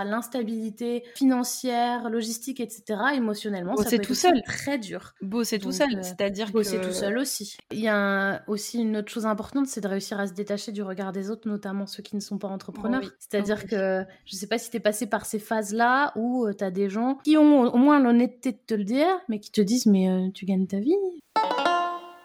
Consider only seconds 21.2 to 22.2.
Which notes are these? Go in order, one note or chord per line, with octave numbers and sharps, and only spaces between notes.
A4
F#3
B4
C#4
F4